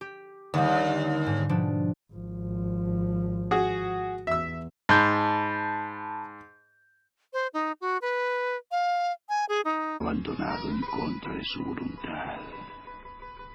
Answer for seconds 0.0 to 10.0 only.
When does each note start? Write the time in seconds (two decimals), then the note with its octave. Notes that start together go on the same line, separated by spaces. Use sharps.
0.01 G4
0.54 D#2 D3 G3
1.26 G#2
1.49 B2 F3 D4
2.13 G#1 F3
3.51 F#4 G#4
4.27 E2 E5 E6
4.89 G#2 A5 B5 G6
7.33 C5
7.54 D#4
7.81 F#4
8.02 B4
8.72 F5
9.29 G#5
9.49 G#4
9.65 D#4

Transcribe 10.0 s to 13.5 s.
abandonado en contra de su voluntad.